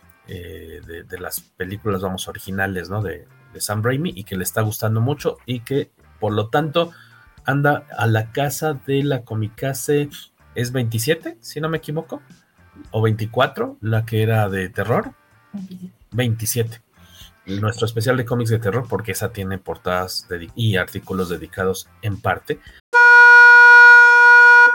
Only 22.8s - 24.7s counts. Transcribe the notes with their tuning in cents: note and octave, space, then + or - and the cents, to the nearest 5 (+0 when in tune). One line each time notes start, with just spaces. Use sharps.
B4 -45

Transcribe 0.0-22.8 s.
eh, de, las películas, vamos, originales, ¿no? De, Sam Raimi y que le está gustando mucho y que, por lo tanto, anda a la casa de la Comicase, es 27, si no me equivoco, o 24, la que era de terror. 27. Nuestro especial de cómics de terror, porque esa tiene portadas y artículos dedicados en parte